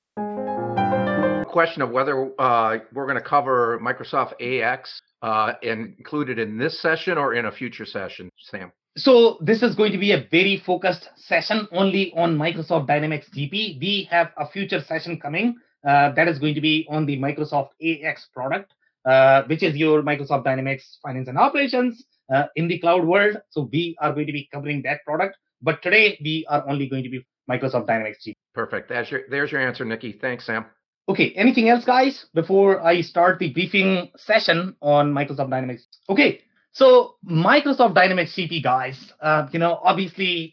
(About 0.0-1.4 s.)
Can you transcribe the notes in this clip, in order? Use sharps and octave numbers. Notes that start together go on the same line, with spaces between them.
G#3 G#5
C4
G#5
A#2
G2 G5
C5
G2
D5
D#3
C5